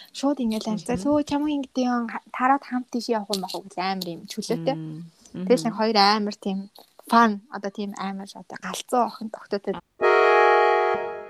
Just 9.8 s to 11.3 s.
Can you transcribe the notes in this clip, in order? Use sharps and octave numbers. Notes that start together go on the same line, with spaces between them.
F#4 G#4 A#4 D#5 E5 G#5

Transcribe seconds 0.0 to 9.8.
шууд ингээд танилцаа. Сөө чамаг ингээд юм тараад хамт тийш явах юм аа гэж амар юм чөлөөтэй. Тэгэл нэг хоёр амар тийм фан одоо тийм амар одоо галзуу охин тогтоотой Аха.